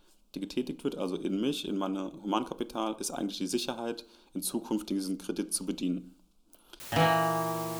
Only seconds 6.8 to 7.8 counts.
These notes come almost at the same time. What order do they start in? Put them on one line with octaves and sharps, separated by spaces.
A#2 E3 A#3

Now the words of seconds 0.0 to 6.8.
die getätigt wird, also in mich, in mein Humankapital, ist eigentlich die Sicherheit, in Zukunft diesen Kredit zu bedienen.